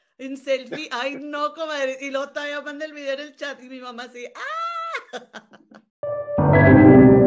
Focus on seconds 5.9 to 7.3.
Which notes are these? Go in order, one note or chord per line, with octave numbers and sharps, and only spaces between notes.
D5
G1 B4
E2 E5 G#6 B6
G#2 C3 C4 G4
C#2 B2 F#3 G4 D5